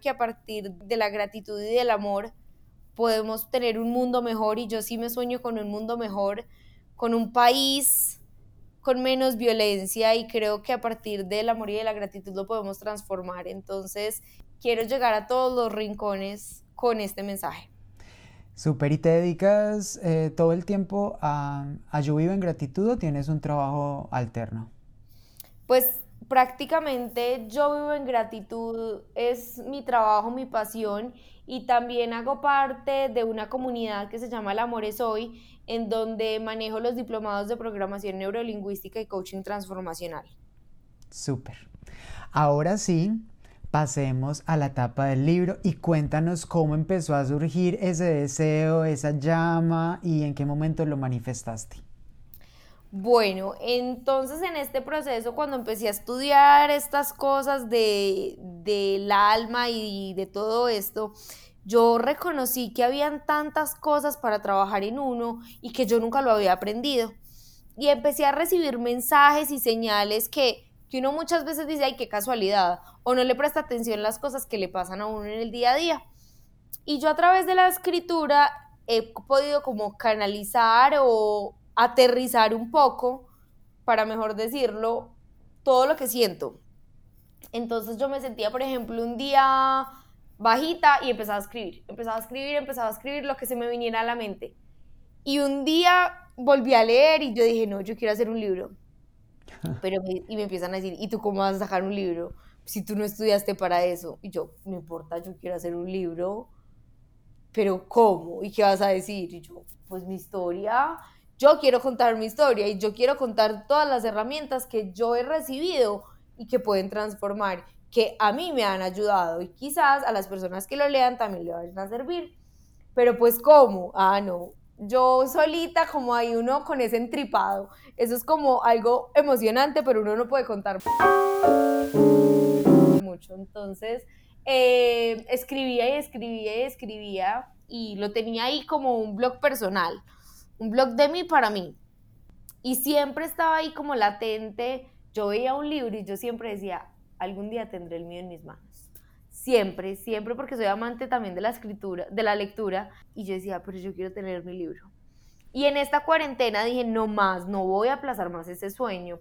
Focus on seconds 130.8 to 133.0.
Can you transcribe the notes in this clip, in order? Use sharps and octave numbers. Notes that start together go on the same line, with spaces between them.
A#5
G4 C#5 F#5 C#6 D#6 G6
C#4 A4 C#5 D5 F5
D3 G#3 C#4 D4
D#3 F#3 G3 C4 C#4 E4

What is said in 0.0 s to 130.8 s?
que a partir de la gratitud y del amor podemos tener un mundo mejor y yo sí me sueño con un mundo mejor, con un país con menos violencia y creo que a partir del amor y de la gratitud lo podemos transformar. Entonces quiero llegar a todos los rincones con este mensaje. Super, ¿y te dedicas eh, todo el tiempo a, a Yo Vivo en Gratitud o tienes un trabajo alterno? Pues prácticamente Yo Vivo en Gratitud es mi trabajo, mi pasión y también hago parte de una comunidad que se llama El Amor es Hoy, en donde manejo los diplomados de programación neurolingüística y coaching transformacional. Súper. Ahora sí, pasemos a la etapa del libro y cuéntanos cómo empezó a surgir ese deseo, esa llama y en qué momento lo manifestaste. Bueno, entonces en este proceso, cuando empecé a estudiar estas cosas de, del alma y de todo esto, yo reconocí que habían tantas cosas para trabajar en uno y que yo nunca lo había aprendido. Y empecé a recibir mensajes y señales que que uno muchas veces dice, ay, qué casualidad, o no le presta atención las cosas que le pasan a uno en el día a día. Y yo a través de la escritura he podido como canalizar o aterrizar un poco, para mejor decirlo, todo lo que siento. Entonces yo me sentía, por ejemplo, un día bajita y empezaba a escribir, empezaba a escribir, empezaba a escribir lo que se me viniera a la mente. Y un día volví a leer y yo dije, no, yo quiero hacer un libro. Pero y me empiezan a decir, ¿y tú cómo vas a sacar un libro? Si tú no estudiaste para eso. Y yo, no importa, yo quiero hacer un libro. Pero ¿cómo? ¿Y qué vas a decir? Y yo, pues mi historia, yo quiero contar mi historia y yo quiero contar todas las herramientas que yo he recibido y que pueden transformar, que a mí me han ayudado y quizás a las personas que lo lean también le vayan a servir. Pero pues ¿cómo? Ah, no, yo solita como hay uno con ese entripado. Eso es como algo emocionante, pero uno no puede contar